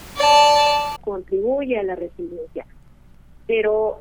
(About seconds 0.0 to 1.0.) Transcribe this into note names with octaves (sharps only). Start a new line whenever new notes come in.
D5 A5